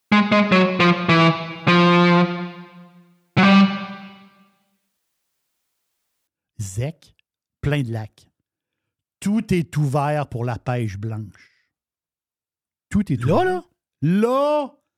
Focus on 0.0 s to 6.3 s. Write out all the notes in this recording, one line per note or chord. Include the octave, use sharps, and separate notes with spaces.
G#3
G#3
F#3
F3
E3
F3
F#3
G3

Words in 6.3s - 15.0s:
ZEC, plein de lacs. Tout est ouvert pour la pêche blanche. Tout est ouvert. Là, là? Là,